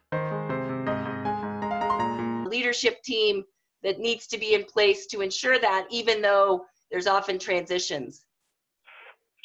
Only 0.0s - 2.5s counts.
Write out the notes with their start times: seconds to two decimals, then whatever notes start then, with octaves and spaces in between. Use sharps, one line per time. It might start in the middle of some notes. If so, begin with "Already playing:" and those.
0.12 D#3 C5
0.31 G#3
0.49 C3 C5
0.69 C3
0.87 G#2 D#5
1.06 G#2
1.25 G#3 G#5
1.43 G#2
1.62 G#3 A#5
1.71 F5
1.81 G#3 A#5
1.90 C6
1.99 A#2 A#5
2.19 A#2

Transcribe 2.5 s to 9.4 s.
leadership team that needs to be in place to ensure that, even though there's often transitions?